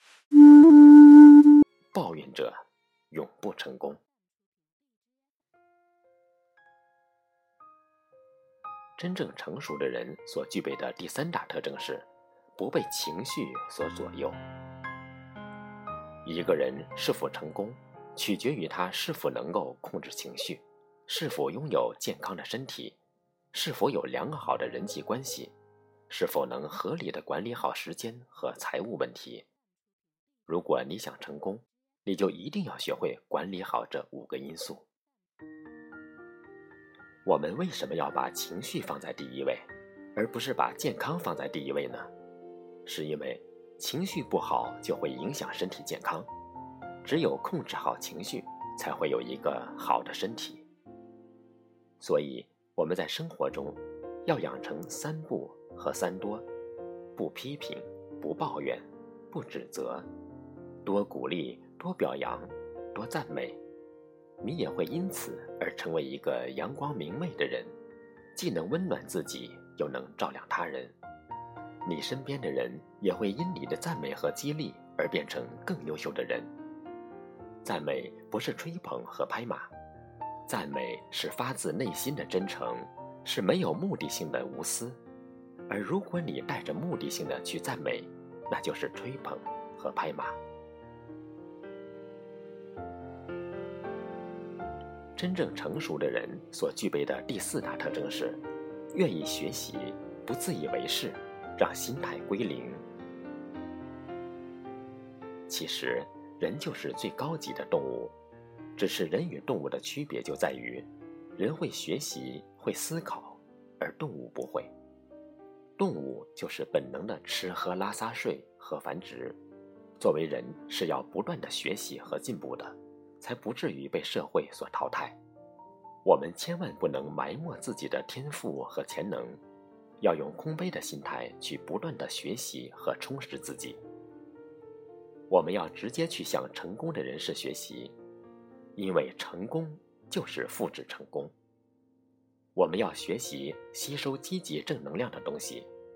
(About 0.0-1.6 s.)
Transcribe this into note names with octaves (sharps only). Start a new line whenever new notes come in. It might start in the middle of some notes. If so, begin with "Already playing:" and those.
D4
E4
D4
D4